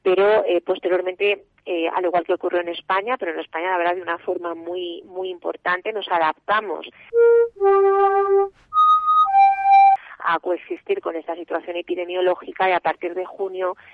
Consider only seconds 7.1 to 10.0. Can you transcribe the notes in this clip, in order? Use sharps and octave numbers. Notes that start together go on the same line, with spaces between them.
A#4
G4
D#6
G5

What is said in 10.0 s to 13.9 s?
a coexistir con esta situación epidemiológica y a partir de junio